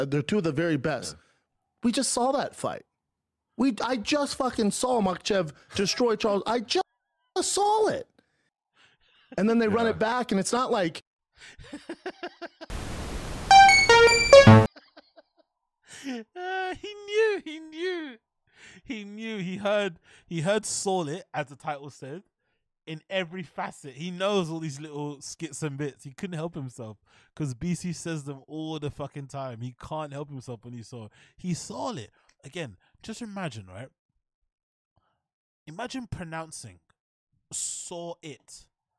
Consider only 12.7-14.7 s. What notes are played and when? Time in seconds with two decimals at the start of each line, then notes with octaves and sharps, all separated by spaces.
13.51 G5
13.69 C#7
13.89 A#4
14.07 D7
14.33 C#5
14.47 A2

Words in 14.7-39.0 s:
Uh, he knew, he knew, he knew. He heard, he heard "Saw It" as the title said. In every facet, he knows all these little skits and bits. He couldn't help himself because BC says them all the fucking time. He can't help himself when he saw. He saw it again. Just imagine, right? Imagine pronouncing "saw it"